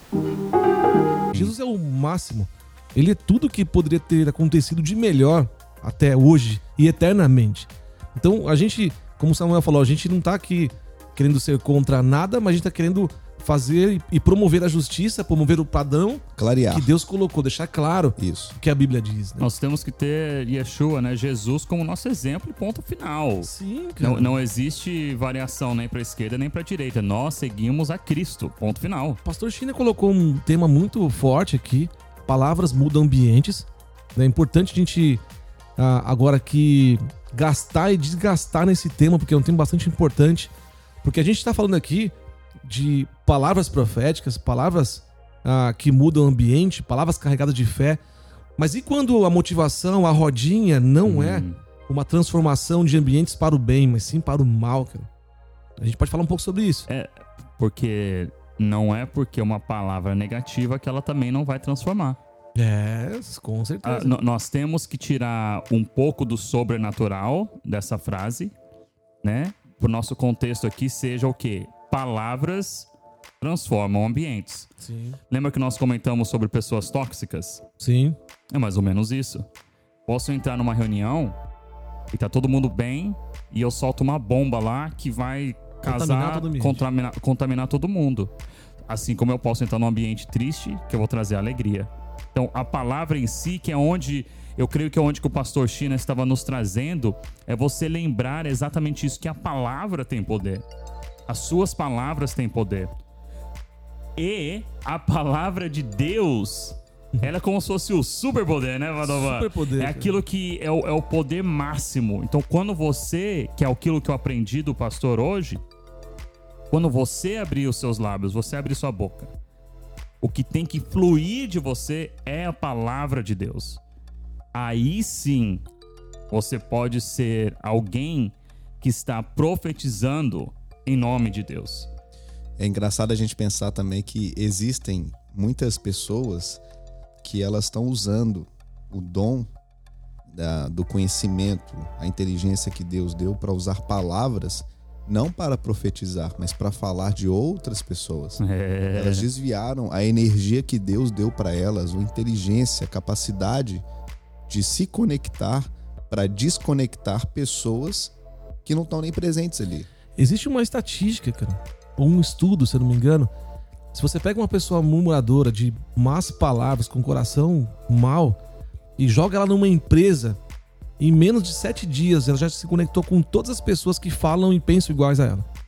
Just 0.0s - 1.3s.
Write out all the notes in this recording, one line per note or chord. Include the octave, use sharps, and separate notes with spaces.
G2 D#3
F#4 G#4
F4 G4
G#4 A#4
G2 D#3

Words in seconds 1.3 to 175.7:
Jesus é o máximo. Ele é tudo que poderia ter acontecido de melhor até hoje e eternamente. Então, a gente, como o Samuel falou, a gente não tá aqui querendo ser contra nada, mas a gente tá querendo fazer e- promover a justiça, promover o padrão Clarear. que Deus colocou, deixar claro Isso. o que a Bíblia diz. Né? Nós temos que ter Yeshua, né, Jesus como nosso exemplo e ponto final. Sim, cara. Não, não existe variação nem para esquerda nem para direita. Nós seguimos a Cristo. Ponto final. O pastor China colocou um tema muito forte aqui. Palavras mudam ambientes. É importante a gente ah, agora aqui gastar e desgastar nesse tema, porque é um tema bastante importante. Porque a gente está falando aqui de palavras proféticas, palavras ah, que mudam o ambiente, palavras carregadas de fé. Mas e quando a motivação, a rodinha, não é Hum. uma transformação de ambientes para o bem, mas sim para o mal, cara? A gente pode falar um pouco sobre isso. Porque não é porque uma palavra negativa que ela também não vai transformar. É, com Ah, certeza. no- nós temos que tirar um pouco do sobrenatural dessa frase, né? Pro nosso contexto aqui seja o quê? Palavras transformam ambientes. Sim. Lembra que nós comentamos sobre pessoas tóxicas? Sim. É mais ou menos isso. Posso entrar numa reunião e tá todo mundo bem e eu solto uma bomba lá que vai Contaminar casar, todo o ambiente. contaminar, contaminar todo mundo. Assim como eu posso entrar num ambiente triste, que eu vou trazer alegria. Então, a palavra em si, que é onde eu creio que é onde que o pastor China estava nos trazendo, é você lembrar exatamente isso, que a palavra tem poder. As suas palavras têm poder. E a palavra de Deus, ela é como se fosse o superpoder, né, Vadova? Superpoder, É aquilo que é o, é o poder máximo. Então, quando você, que é aquilo que eu aprendi do pastor hoje, quando você abrir os seus lábios, você abrir sua boca, o que tem que fluir de você é a palavra de Deus. Aí sim, você pode ser alguém que está profetizando em nome de Deus. É engraçado a gente pensar também que existem muitas pessoas que elas estão usando o dom da, do conhecimento, a inteligência que Deus deu para usar palavras não para profetizar, mas para falar de outras pessoas. É. Elas desviaram a energia que Deus deu para elas, a inteligência, a capacidade de se conectar para desconectar pessoas que não estão nem presentes ali. Existe uma estatística, cara, ou um estudo, se eu não me engano. Se você pega uma pessoa murmuradora de más palavras, com coração mal, e joga ela numa empresa, em menos de sete dias ela já se conectou com todas as pessoas que falam e pensam iguais a ela.